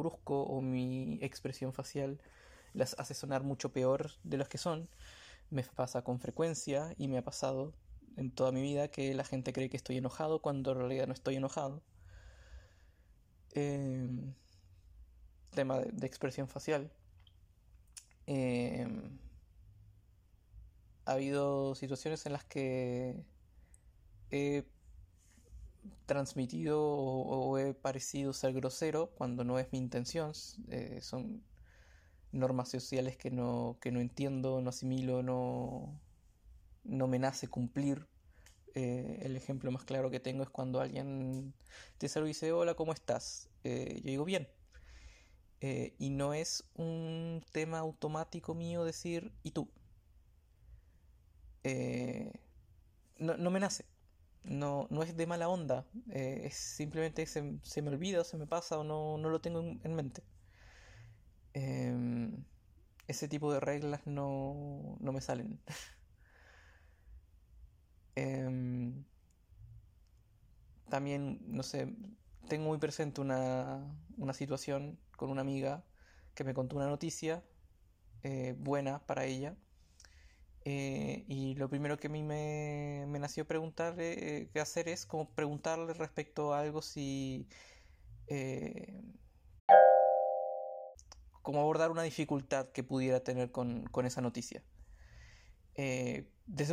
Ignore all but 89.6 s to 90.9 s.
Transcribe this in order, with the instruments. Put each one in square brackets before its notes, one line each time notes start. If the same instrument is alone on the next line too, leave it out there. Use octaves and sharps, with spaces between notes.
[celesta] C5 D5 D#5 F5 G5